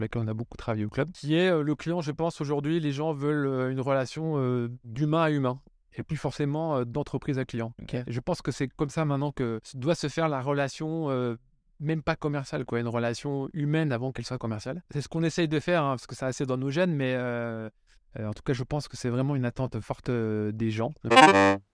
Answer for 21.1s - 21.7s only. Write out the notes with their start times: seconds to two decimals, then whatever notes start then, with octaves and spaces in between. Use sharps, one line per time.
21.11 A#2
21.16 C4
21.21 D#3
21.27 G3
21.32 G2